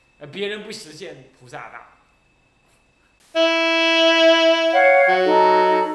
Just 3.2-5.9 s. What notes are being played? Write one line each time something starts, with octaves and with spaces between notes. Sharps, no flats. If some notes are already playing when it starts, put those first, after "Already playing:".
E4
C#5 F5 F#5
F#3
D#4 A4